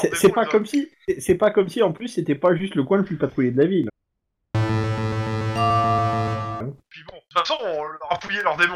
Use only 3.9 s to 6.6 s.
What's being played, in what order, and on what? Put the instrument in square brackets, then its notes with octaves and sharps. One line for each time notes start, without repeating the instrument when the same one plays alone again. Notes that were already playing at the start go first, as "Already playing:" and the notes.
[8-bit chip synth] A2
[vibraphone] F5 D6